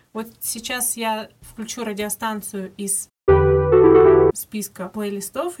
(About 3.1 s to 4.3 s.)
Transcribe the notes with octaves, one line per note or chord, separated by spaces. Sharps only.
E2 D3 G4 B4
F#4 A4
E4 G4
F#4 A4
E4 G4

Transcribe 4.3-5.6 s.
списка плейлистов